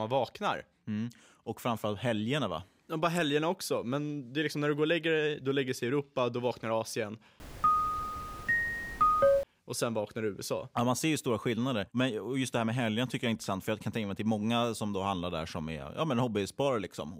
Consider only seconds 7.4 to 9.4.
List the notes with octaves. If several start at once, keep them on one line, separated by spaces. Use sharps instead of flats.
D#6
A#6
D#6
C#5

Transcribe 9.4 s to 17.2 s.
och sen vaknar USA. Ja, man ser ju stora skillnader. Men just det här med helgen tycker jag är intressant, för jag kan tänka mig att det är många som då handlar där som är ja, men hobbysparare. Liksom.